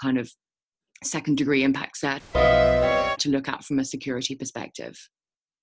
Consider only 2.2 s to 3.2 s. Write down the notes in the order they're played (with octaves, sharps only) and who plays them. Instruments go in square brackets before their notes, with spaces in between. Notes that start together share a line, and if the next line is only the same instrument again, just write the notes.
[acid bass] B1 [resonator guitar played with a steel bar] F3 B3 F4 [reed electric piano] B4 D#5 [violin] E5
[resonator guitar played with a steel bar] G3 C4 [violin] C#5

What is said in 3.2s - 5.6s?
to look at from a security perspective.